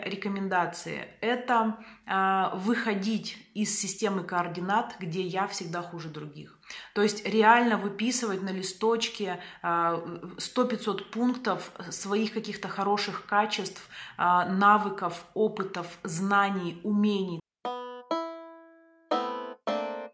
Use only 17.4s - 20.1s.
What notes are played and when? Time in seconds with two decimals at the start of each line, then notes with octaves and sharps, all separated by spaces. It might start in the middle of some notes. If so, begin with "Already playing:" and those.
17.65 B3
18.11 E4
19.11 A3 B3 C4 E4
19.67 A3 A#3 C4 D4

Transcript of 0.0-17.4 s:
рекомендации– это это э, выходить из системы координат, где я всегда хуже других. То есть реально выписывать на листочке 100-500 а, пунктов своих каких-то хороших качеств, а, навыков, опытов, знаний, умений,